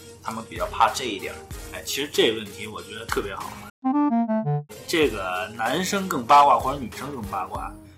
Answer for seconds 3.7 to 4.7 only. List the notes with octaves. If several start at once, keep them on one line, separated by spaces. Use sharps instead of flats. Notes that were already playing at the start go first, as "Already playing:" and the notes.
C4
D4
A#3
A3
D3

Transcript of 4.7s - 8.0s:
这个男生更八卦或者女生更八卦，